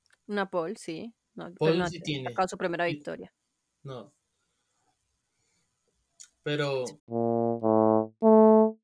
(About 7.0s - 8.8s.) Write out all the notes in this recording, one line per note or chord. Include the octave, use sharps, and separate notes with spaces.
A#2
A2
A3